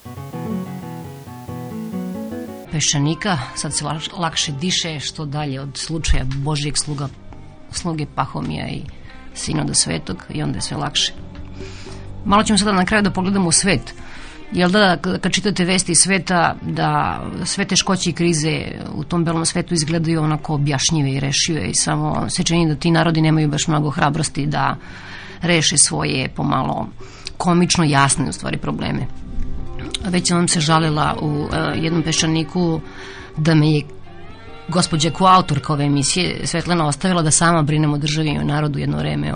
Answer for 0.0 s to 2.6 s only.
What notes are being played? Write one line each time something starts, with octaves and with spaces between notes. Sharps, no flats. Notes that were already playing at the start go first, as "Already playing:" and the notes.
B2
C#3
B2 E3
A3
C#3 F#3
C#3 F#3
B2 E3
C#3
B2
B2 E3
E3 A3
F#3 B3
A3 C#4
B3 E4
C#4 F#4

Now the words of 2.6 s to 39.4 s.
Pešanika, sad se lakše diše što dalje od slučaja Božijeg sluga, sluge Pahomija i Sinoda Svetog i onda je sve lakše. Malo ćemo sada na kraju da pogledamo u svet. Jel da, kad čitate vesti sveta, da sve teškoće i krize u tom belom svetu izgledaju onako objašnjive i rešive i samo se čini da ti narodi nemaju baš mnogo hrabrosti da reše svoje pomalo komično jasne u stvari probleme. Već sam vam se žalila u uh, jednom pešaniku da me je gospođa koautorka ove emisije Svetlana ostavila da sama brinem o državi i o narodu jedno vreme